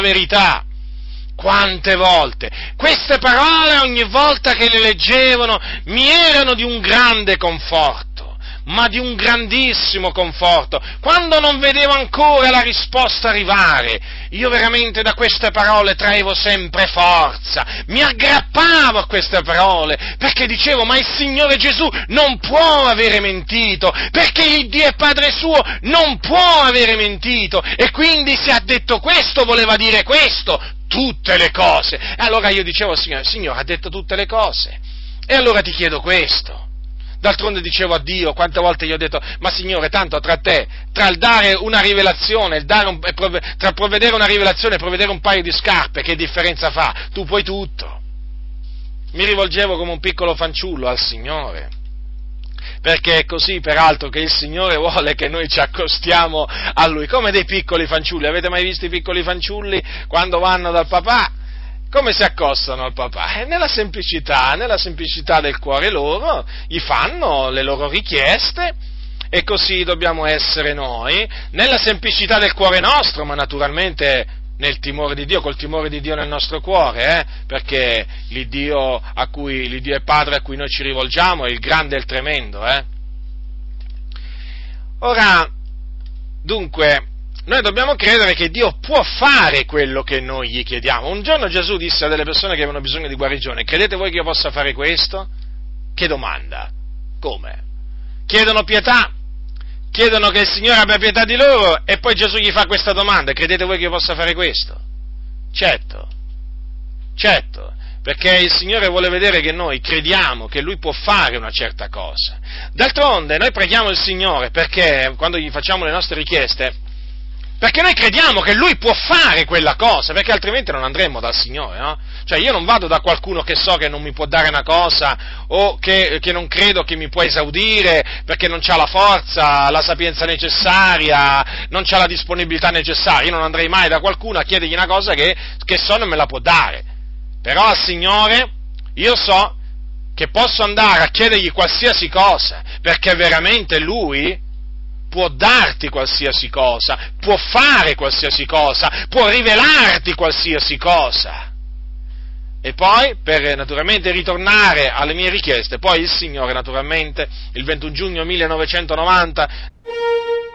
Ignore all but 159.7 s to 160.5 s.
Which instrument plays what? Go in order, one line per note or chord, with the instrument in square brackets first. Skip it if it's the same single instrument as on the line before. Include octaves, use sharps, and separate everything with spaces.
[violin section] A#4